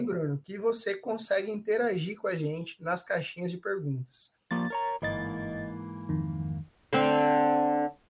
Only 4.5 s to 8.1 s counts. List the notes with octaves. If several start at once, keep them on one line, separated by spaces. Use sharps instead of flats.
F3 G3 A#3 A6
A#4 C#5 A#5
G1 G#2 E3 A#3 D#5 A6
F2 D#3
D3 C4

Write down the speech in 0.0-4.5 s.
Bruno, que você consegue interagir com a gente nas caixinhas de perguntas.